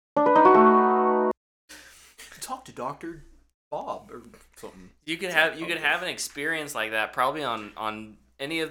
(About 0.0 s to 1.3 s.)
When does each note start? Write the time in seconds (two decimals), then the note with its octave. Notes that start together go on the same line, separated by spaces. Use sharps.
0.16 D4
0.26 B4
0.35 D#4
0.45 F#4
0.54 A3